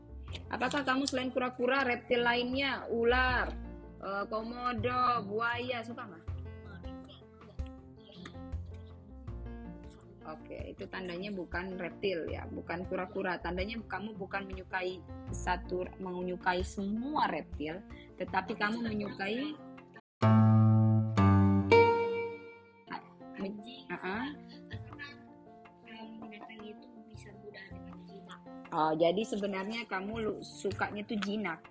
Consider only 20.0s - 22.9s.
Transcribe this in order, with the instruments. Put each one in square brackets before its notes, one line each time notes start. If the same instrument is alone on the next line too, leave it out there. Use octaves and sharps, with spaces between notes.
[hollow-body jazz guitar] A2
G2
A#4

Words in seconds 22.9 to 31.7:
men- Anjing. Oh, jadi sebenarnya kamu lu- sukanya tuh jinak.